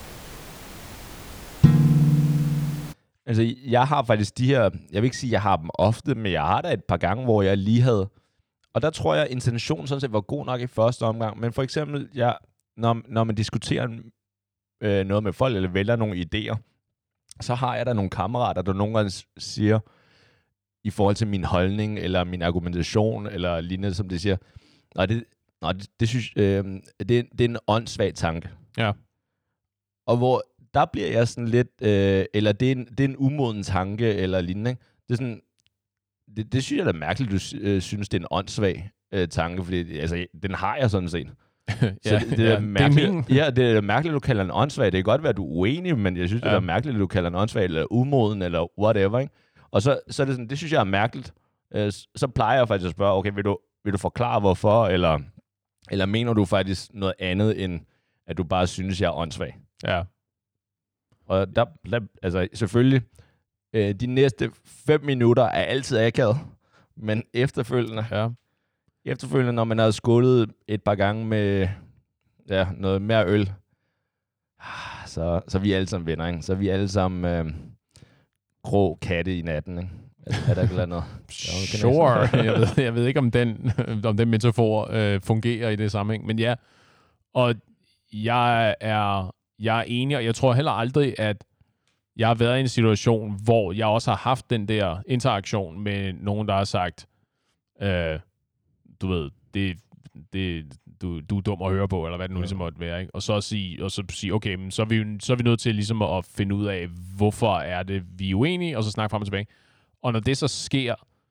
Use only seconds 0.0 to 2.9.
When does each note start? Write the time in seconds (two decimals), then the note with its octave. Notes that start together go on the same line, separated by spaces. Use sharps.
1.63 D3 E3 A#3